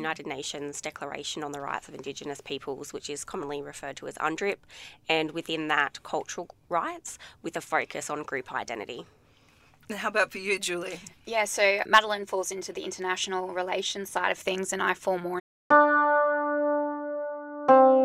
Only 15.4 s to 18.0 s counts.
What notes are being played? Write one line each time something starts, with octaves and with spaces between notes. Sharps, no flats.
D4
C4